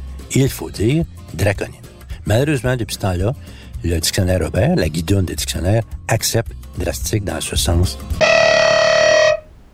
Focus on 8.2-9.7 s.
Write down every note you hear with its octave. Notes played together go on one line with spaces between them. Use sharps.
D#5 E5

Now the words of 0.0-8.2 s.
Il faut dire draconien. Malheureusement, depuis ce temps-là, le dictionnaire Robert, la guidonne des dictionnaires, accepte drastique dans ce sens